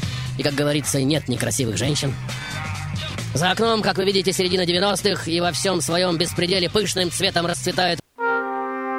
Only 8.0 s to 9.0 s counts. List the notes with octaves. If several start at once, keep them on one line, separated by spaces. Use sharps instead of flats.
C4 A#4
G4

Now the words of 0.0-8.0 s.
И, как говорится, нет некрасивых женщин. За окном, как вы видите, середина 90-х, и во всем своем беспределе пышным цветом расцветает